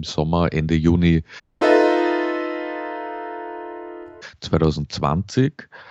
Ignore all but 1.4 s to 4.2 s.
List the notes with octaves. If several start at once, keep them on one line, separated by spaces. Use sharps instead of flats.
D#4 F4 A4 B4 D#5 E5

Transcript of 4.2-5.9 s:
2020.